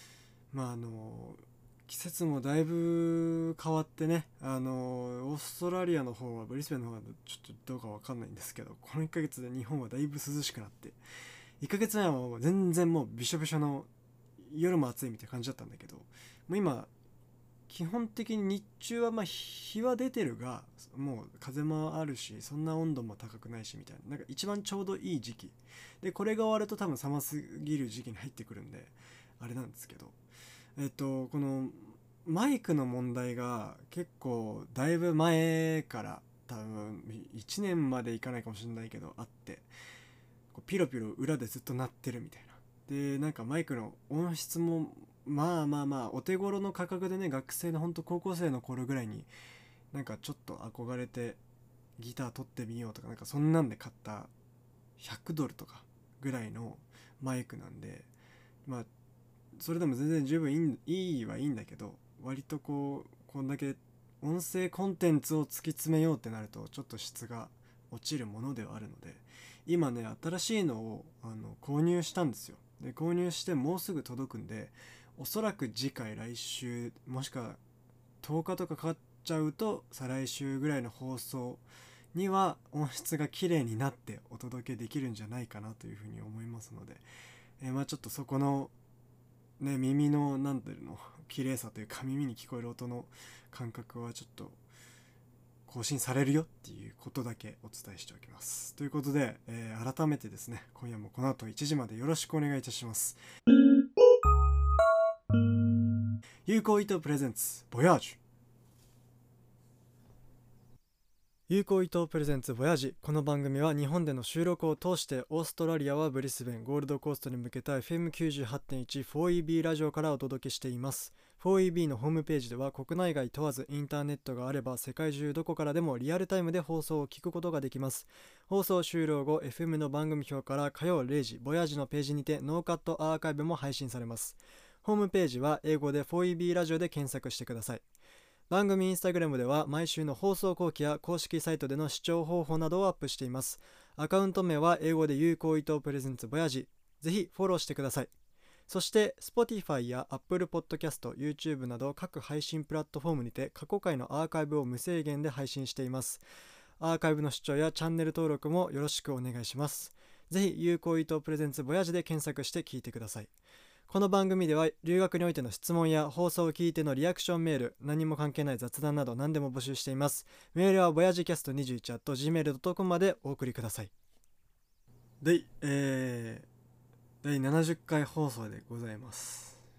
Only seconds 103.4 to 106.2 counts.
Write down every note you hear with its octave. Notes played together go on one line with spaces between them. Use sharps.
A#3 C4 C#4
G#4 A#4 B4
C#2 D#6
E5 C#6 F6
G#2 A#3